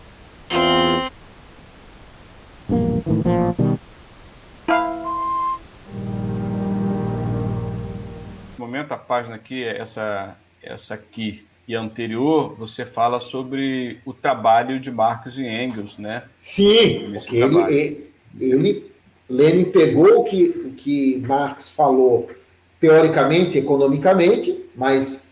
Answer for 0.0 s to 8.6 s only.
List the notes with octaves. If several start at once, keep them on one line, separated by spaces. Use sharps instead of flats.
E2 C4 F4
E1 A#1 G2 A#3
A2 D#3 E3
A1 A#2 F3
B2 D#3 G3
E4 F5
C6
A#1 G2 A#2 D#3 G3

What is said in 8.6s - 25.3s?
momento a página aqui, essa, essa aqui e a anterior, você fala sobre o trabalho de Marx e Engels, né? Sim, porque ele, ele, Lenin pegou o que, o que Marx falou teoricamente, economicamente, mas